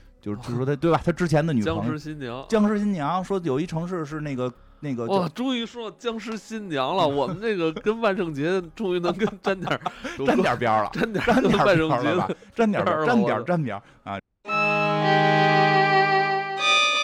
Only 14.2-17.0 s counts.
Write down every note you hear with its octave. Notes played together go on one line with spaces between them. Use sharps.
D#3 G#3 E6
G4
D5 D6 D#6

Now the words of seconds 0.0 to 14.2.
就是就是说他对吧？他之前的女朋友僵尸新娘，僵尸新娘说有一城市是那个那个哇，终于说到僵尸新娘了。我们这个跟万圣节终于能跟沾点沾点边了，沾点沾点万圣节？沾点边沾点沾点啊！